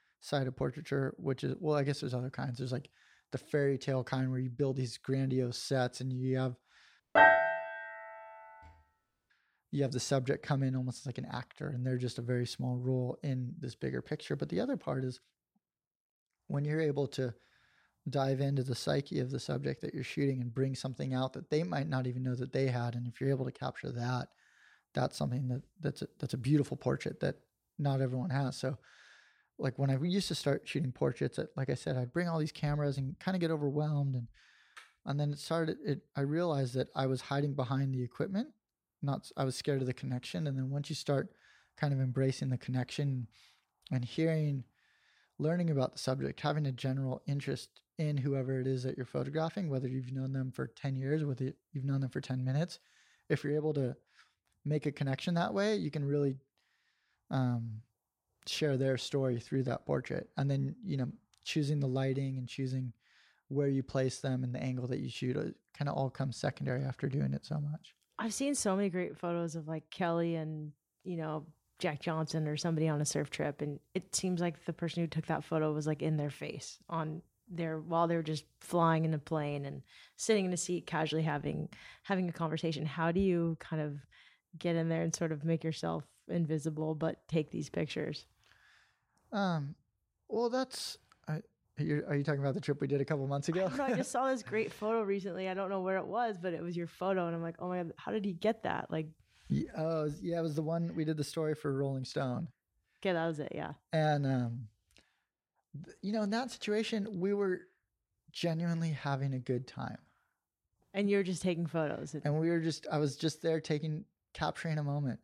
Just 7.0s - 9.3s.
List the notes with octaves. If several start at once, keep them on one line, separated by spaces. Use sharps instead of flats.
E5 F#5 A5 G6 A#6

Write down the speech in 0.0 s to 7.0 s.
side of portraiture, which is, well, I guess there's other kinds. There's like the fairy tale kind where you build these grandiose sets and you have